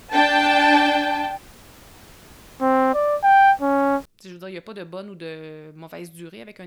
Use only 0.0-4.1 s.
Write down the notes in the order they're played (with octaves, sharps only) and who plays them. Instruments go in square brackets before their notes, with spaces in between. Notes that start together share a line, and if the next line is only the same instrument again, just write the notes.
[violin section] D4 G5 A5
[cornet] C4
D5
G5
C#4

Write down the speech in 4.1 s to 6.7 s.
je veux dire, il n'y a pas de bonne ou de mauvaise durée avec un